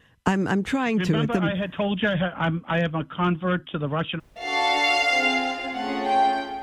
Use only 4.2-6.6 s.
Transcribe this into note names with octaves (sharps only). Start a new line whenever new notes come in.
D4 F#4 A4 F5
C4 F4 G#4
A3 C#4 F4 G#4 F#5
G5